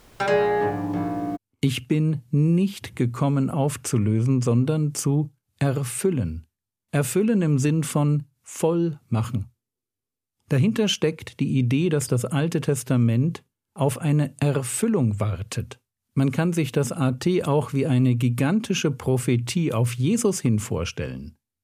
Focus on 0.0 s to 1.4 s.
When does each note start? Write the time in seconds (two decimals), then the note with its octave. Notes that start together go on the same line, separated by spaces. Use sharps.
0.20 G3
0.28 A#1 G#3
0.60 G#2 G3 D4
0.93 A#1